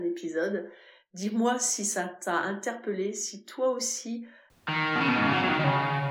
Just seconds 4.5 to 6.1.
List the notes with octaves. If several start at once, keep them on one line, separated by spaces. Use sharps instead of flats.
D#3
B2
C#3
B2
G#2
C#3
F#3
F#3
D#3
D#3
C#3